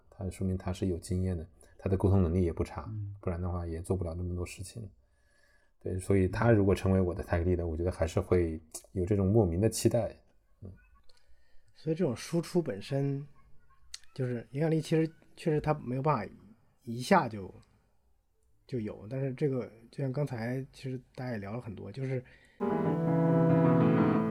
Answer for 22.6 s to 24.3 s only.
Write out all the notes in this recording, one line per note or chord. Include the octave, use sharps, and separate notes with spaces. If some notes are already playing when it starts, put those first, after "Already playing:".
Already playing: G3 G#3 A#3 B3
E3
D3 E3
C#3
C3
C#3
B2
A2
G#2
A2